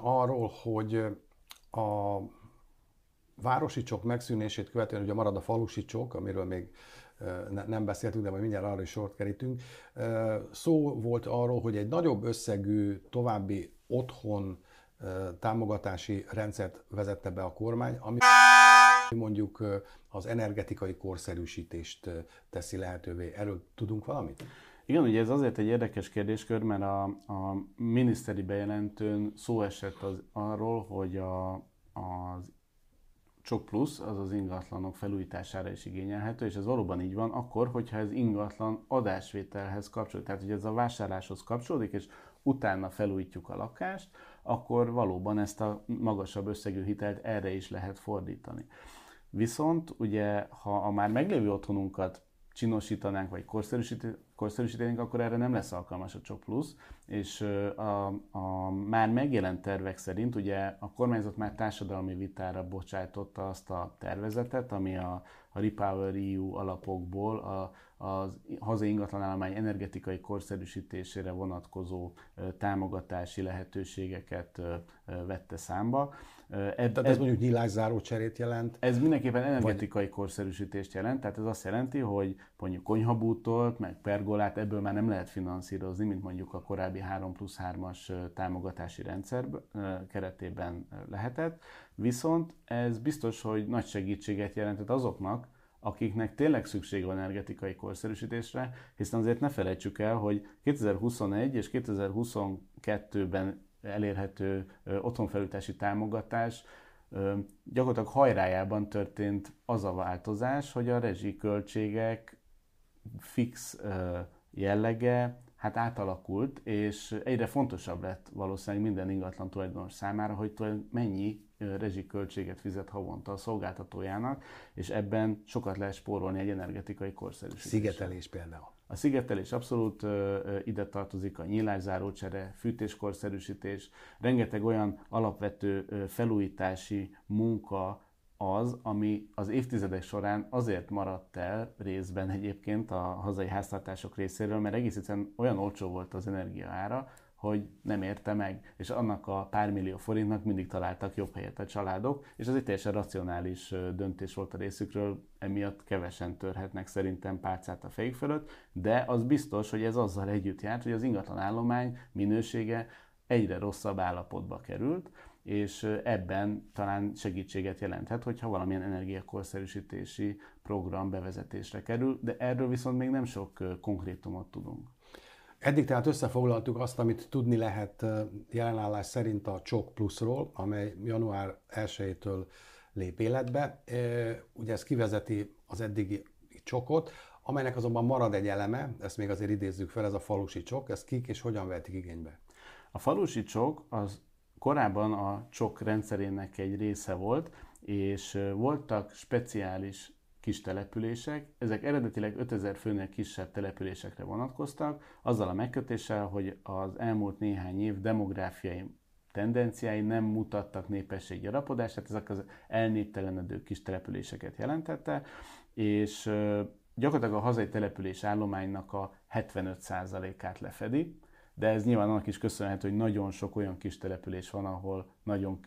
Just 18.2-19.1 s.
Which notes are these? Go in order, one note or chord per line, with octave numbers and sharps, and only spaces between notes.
B3 G5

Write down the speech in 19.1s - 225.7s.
mondjuk az energetikai korszerűsítést teszi lehetővé. Erről tudunk valamit? Igen, ugye ez azért egy érdekes kérdéskör, mert a, a miniszteri bejelentőn szó esett az, arról, hogy a, az Csok plusz az az ingatlanok felújítására is igényelhető, és ez valóban így van, akkor, hogyha ez ingatlan adásvételhez kapcsolódik. Tehát, hogy ez a vásárláshoz kapcsolódik, és utána felújítjuk a lakást, akkor valóban ezt a magasabb összegű hitelt erre is lehet fordítani. Viszont ugye, ha a már meglévő otthonunkat csinosítanánk, vagy korszerűsítenénk, akkor erre nem lesz alkalmas a Csok Plus, és a, a már megjelent tervek szerint ugye a kormányzat már társadalmi vitára bocsájtotta azt a tervezetet, ami a, a Repower EU alapokból a, az hazai ingatlanállomány energetikai korszerűsítésére vonatkozó támogatási lehetőségeket vette számba. Eb, tehát ez, ez mondjuk nyilászáró cserét jelent? Ez mindenképpen energetikai vagy... korszerűsítést jelent, tehát ez azt jelenti, hogy mondjuk konyhabútolt, meg pergolát ebből már nem lehet finanszírozni, mint mondjuk a korábbi 3 plusz 3-as támogatási rendszer keretében lehetett. Viszont ez biztos, hogy nagy segítséget jelentett azoknak, akiknek tényleg szükség van energetikai korszerűsítésre, hiszen azért ne felejtsük el, hogy 2021 és 2022-ben elérhető otthonfelújítási támogatás gyakorlatilag hajrájában történt az a változás, hogy a rezsiköltségek fix jellege hát átalakult, és egyre fontosabb lett valószínűleg minden ingatlan tulajdonos számára, hogy mennyi rezsiköltséget fizet havonta a szolgáltatójának, és ebben sokat lehet spórolni egy energetikai korszerűsítéssel. Szigetelés például. A szigetelés abszolút ide tartozik, a nyílászárócsere, fűtéskorszerűsítés, rengeteg olyan alapvető felújítási munka, az, ami az évtizedek során azért maradt el részben egyébként a hazai háztartások részéről, mert egész egyszerűen olyan olcsó volt az energia ára, hogy nem érte meg, és annak a pár millió forintnak mindig találtak jobb helyet a családok, és ez egy teljesen racionális döntés volt a részükről, emiatt kevesen törhetnek szerintem pálcát a fejük fölött, de az biztos, hogy ez azzal együtt járt, hogy az ingatlan állomány minősége egyre rosszabb állapotba került, és ebben talán segítséget jelenthet, hogyha valamilyen energiakorszerűsítési program bevezetésre kerül, de erről viszont még nem sok konkrétumot tudunk. Eddig tehát összefoglaltuk azt, amit tudni lehet jelenállás szerint a Csok Plusról, amely január 1-től lép életbe. Ugye ez kivezeti az eddigi csokot, amelynek azonban marad egy eleme, ezt még azért idézzük fel, ez a falusi csok, ez kik és hogyan vehetik igénybe? A falusi csok az korábban a csok rendszerének egy része volt, és voltak speciális kis települések. Ezek eredetileg 5000 főnél kisebb településekre vonatkoztak, azzal a megkötéssel, hogy az elmúlt néhány év demográfiai tendenciái nem mutattak népességgyarapodást, tehát ezek az elnéptelenedő kis településeket jelentette, és gyakorlatilag a hazai település állománynak a 75%-át lefedi de ez nyilván annak is köszönhető, hogy nagyon sok olyan kis település van, ahol nagyon